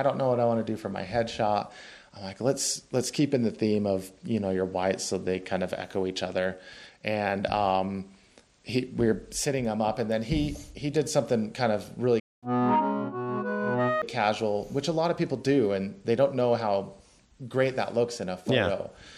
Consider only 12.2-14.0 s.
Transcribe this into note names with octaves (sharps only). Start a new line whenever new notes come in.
B2 B3
G#3
D#4
G#3 C#4
B2
B2 F#4
G#3
G#3 B4
B2
D#5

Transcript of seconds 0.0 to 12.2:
don't know what I want to do for my headshot." I'm like, let's let's keep in the theme of you know your whites so they kind of echo each other, and um, he we were sitting him up, and then he he did something kind of really